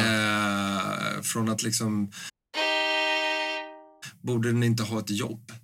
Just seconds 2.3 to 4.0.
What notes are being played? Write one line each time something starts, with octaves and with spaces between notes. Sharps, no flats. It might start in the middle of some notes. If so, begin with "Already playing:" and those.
D#4 G4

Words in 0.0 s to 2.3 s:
Eh, från att liksom,